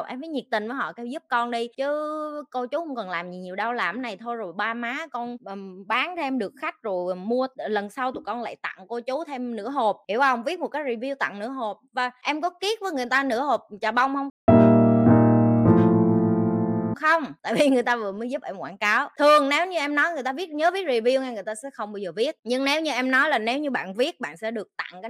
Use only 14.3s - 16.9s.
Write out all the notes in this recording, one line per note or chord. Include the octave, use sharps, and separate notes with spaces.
A#2 G3 A#3 D#4 E5
A#2 G3 A#3 D#4
A2 F3 A3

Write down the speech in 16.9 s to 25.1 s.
Không. Tại vì người ta vừa mới giúp em quảng cáo. Thường nếu như em nói người ta viết, nhớ viết review nghe người ta sẽ không bao giờ viết. Nhưng nếu như em nói là nếu như bạn viết, bạn sẽ được tặng cái